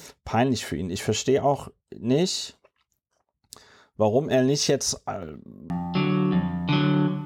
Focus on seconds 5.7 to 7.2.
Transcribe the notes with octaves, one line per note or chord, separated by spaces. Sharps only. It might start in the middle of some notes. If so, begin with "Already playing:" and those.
Already playing: F2
D3 F#3
F2
D3 F#3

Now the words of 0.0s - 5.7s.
peinlich für ihn. Ich verstehe auch nicht, warum er nicht jetzt äh,